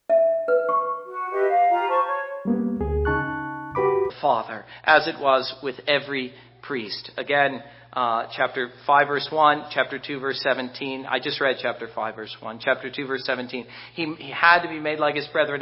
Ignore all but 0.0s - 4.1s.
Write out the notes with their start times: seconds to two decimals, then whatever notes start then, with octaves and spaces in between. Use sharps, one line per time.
0.10 E5
0.48 B4
0.69 C#6
1.05 F#4
1.31 G4 B4 D#5 E5
1.46 F5
1.68 F4 G4 A#5
1.88 C5 A5 C#6
2.07 C#5
2.45 G3 A#3 B3
2.80 D2 G#4
3.05 C#3 D#4 A5 C#6 F#6
3.75 F#4 G4 B4 B5 D6